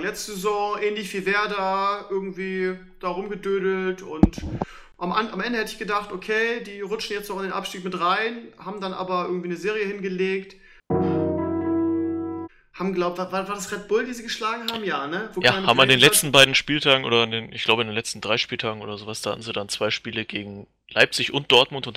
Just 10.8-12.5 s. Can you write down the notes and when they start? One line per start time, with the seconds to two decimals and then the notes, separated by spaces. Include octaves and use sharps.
10.90 F#2 D#3 F#3 E4
11.13 D#4
11.26 D#4
11.38 E4
11.61 E4